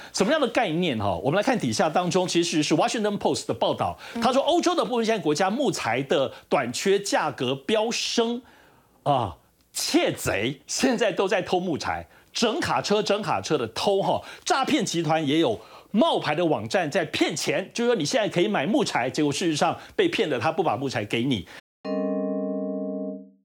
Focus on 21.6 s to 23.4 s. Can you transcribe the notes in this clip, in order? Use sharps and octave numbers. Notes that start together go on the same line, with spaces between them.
G3 C4 C#4 A4 A#4 D#5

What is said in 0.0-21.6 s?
什么样的概念哈？我们来看底下当中，其实是 Washington Post 的报道，他说欧洲的部分现在国家木材的短缺，价格飙升。啊！窃贼现在都在偷木材，整卡车、整卡车的偷哈。诈骗集团也有冒牌的网站在骗钱，就是说你现在可以买木材，结果事实上被骗的，他不把木材给你。